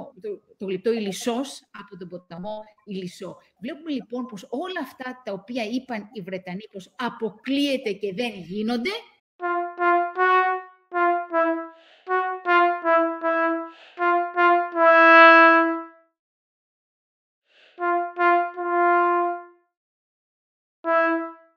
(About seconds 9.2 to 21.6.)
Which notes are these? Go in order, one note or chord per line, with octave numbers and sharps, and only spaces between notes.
F4
F4
F#4
F4
E4
F#4
F4
E4
E4
F4
F4
E4
F4
F4
F4
E4